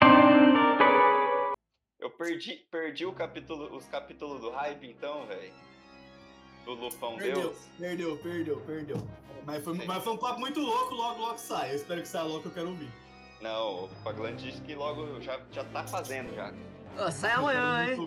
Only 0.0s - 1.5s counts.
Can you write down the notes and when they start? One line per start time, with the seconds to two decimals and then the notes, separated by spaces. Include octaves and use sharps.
0.02 C4 D4 D#4 C5 D5
0.55 A#4 D5
0.80 G#4 B4 C#5 B5 D6